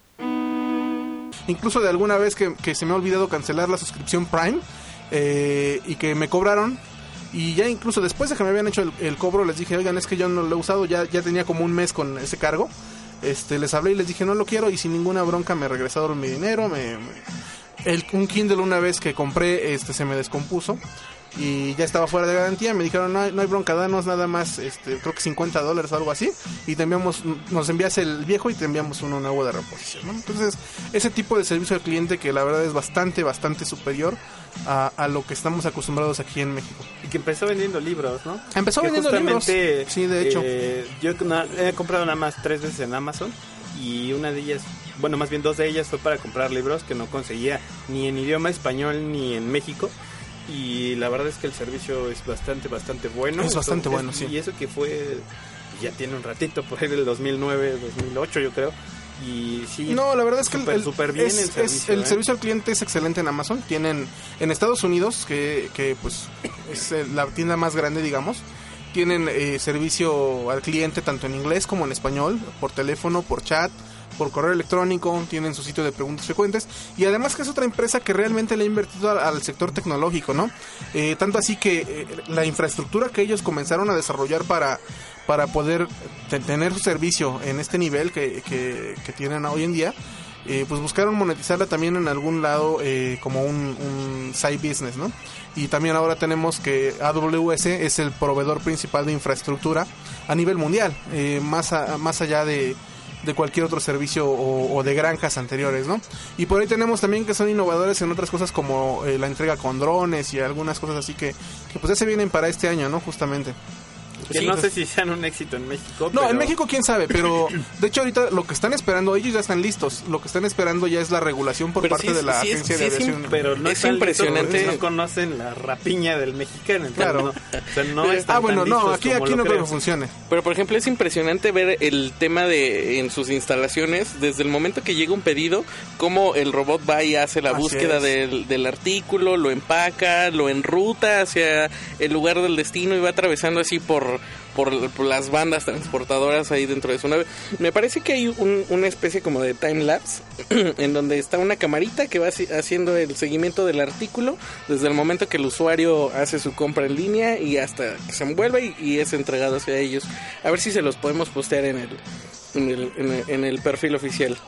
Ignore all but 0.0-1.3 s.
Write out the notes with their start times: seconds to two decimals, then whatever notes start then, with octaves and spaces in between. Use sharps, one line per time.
0.20 B3 D#4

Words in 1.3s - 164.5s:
Incluso de alguna vez que, que se me ha olvidado cancelar la suscripción Prime eh, y que me cobraron. Y ya incluso después de que me habían hecho el, el cobro les dije, oigan, es que yo no lo he usado, ya, ya tenía como un mes con ese cargo. Este, les hablé y les dije, no lo quiero y sin ninguna bronca me regresaron mi dinero. Me, me- el, un Kindle una vez que compré este se me descompuso y ya estaba fuera de garantía. Me dijeron, no hay, no hay bronca, danos nada más, este, creo que 50 dólares o algo así. Y te enviamos, nos envías el viejo y te enviamos uno nuevo de reposición. ¿no? Entonces, ese tipo de servicio al cliente que la verdad es bastante, bastante superior a, a lo que estamos acostumbrados aquí en México. Y que empezó vendiendo libros, ¿no? Empezó Que vendiendo libros. Sí, de hecho. eh, yo he comprado nada más tres veces en Amazon y una de ellas, bueno, más bien dos de ellas fue para comprar libros que no conseguía ni en idioma español ni en México. Y la verdad es que el servicio es bastante, bastante bueno. Es bastante bueno, sí. Y eso que fue, ya tiene un ratito, por ahí del 2009, 2008 yo creo. Y sí, No, la verdad es que el- súper bien es- el es- servicio. el ¿eh? servicio al cliente es excelente en Amazon. Tienen en Estados Unidos, que, que pues es la tienda más grande, digamos. Tienen eh, servicio al cliente tanto en inglés como en español, por teléfono, por chat, por correo electrónico. Tienen su sitio de preguntas frecuentes. Y además que es otra empresa que realmente le ha invertido al, sector tecnológico, ¿no? Eh, tanto así que eh, la infraestructura que ellos comenzaron a desarrollar para para poder te- tener su servicio en este nivel que, que, tienen hoy en día, eh, pues buscaron monetizarla también en algún lado eh, como un, side business, ¿no? Y también ahora tenemos que AWS es el proveedor principal de infraestructura a nivel mundial, más, a- más allá de, de cualquier otro servicio o, de granjas anteriores, ¿no? Y por ahí tenemos también que son innovadores en otras cosas como eh, la entrega con drones y algunas cosas así que, que pues ya se vienen para este año, ¿no? Justamente. Que Sí. no sé si sean un éxito en México. No, pero- en México quién sabe, pero de hecho ahorita lo que están esperando, ellos ya están listos, lo que están esperando ya es la regulación por Pero parte sí de la sí agencia sí de aviación. Pero no Es listos impresionante. porque No conocen la rapiña del mexicano. entonces Claro. no- o sea, no están ah, bueno, tan no, listos aquí, aquí no creo que funcione. Pero por ejemplo es impresionante ver el tema de en sus instalaciones desde el momento que llega un pedido, cómo el robot va y hace la Así búsqueda del, del artículo, lo empaca, lo enruta hacia el lugar del destino y va atravesando así por, por, por las bandas transportadoras ahí dentro de su nave. Me parece que hay un- una especie como de time lapse en donde está una camarita que va haci- haciendo el seguimiento del artículo desde el momento que el usuario hace su compra en línea y hasta que se envuelve y, y es entregado hacia ellos. A ver si se los podemos postear en el, en el, en el, en el perfil oficial.